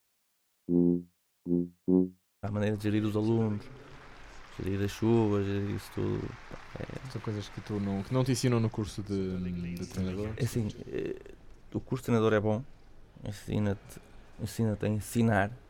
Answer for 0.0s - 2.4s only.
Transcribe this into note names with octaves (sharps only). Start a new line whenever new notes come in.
F2
F2
F#2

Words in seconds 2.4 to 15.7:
Há maneira de gerir os alunos, gerir as chuvas, gerir isso tudo. É. São coisas que, tu não, que não te ensinam no curso de, de treinador? É assim, eh, o curso de treinador é bom, ensina-te ensina-te a ensinar,